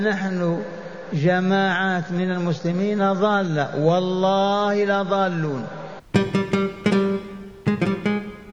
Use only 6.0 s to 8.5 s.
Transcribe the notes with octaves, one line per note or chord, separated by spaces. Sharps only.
G3
G3
G3
G#3
G3
G#3
F3
G3
G#3